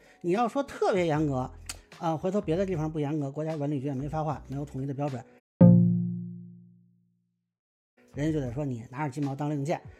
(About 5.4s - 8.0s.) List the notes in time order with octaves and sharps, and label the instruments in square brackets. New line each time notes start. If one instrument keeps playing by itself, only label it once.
[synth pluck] A#2 C#3 F3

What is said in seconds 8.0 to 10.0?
人家就得说你拿着鸡毛当令箭